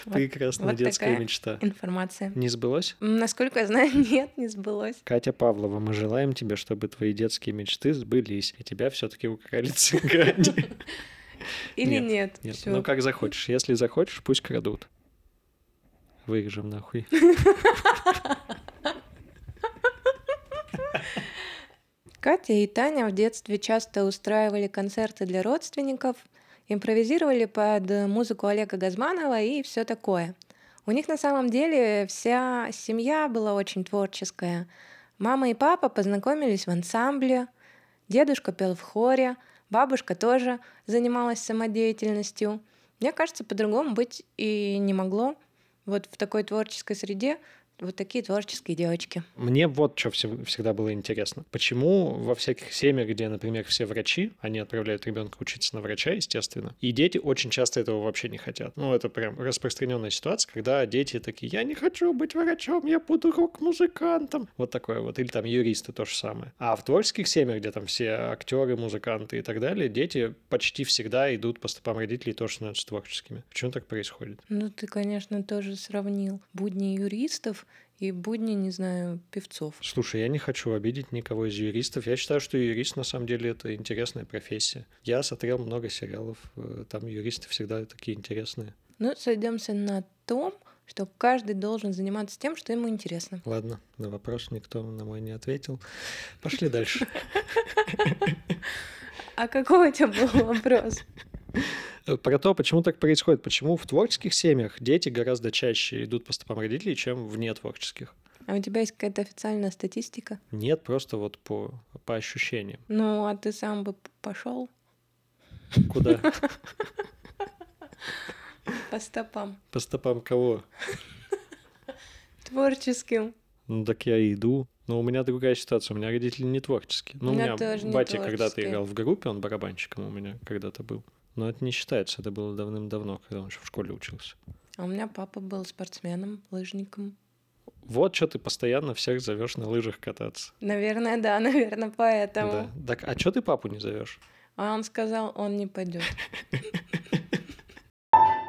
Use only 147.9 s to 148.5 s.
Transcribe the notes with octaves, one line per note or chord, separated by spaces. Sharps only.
A5